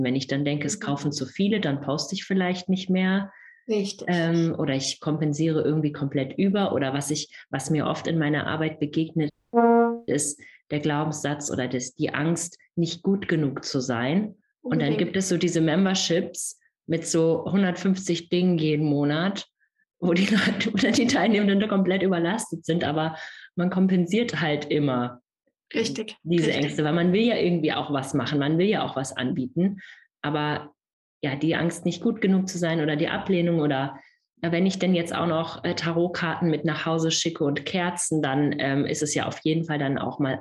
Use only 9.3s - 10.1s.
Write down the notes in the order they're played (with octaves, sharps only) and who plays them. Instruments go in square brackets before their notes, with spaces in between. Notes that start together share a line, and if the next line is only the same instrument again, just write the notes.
[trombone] A#3